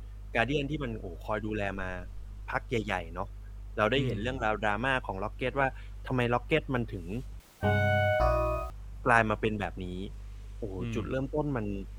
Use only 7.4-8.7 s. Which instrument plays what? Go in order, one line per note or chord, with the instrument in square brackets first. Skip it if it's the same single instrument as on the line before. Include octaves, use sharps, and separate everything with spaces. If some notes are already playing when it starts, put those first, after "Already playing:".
[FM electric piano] C2 G#3 [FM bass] G2 [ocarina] D#5 [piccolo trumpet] F#5
[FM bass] A#1 [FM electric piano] E4 F#4 D5 [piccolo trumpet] D#6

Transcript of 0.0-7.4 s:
กาเดียนที่มันโอ้คอยดูแลมาพักใหญ่ๆเนาะเราได้เห็นอืมเรื่องราวดราม่าของล็อกเก็ตว่าทำไมล็อกเก็ตมันถึง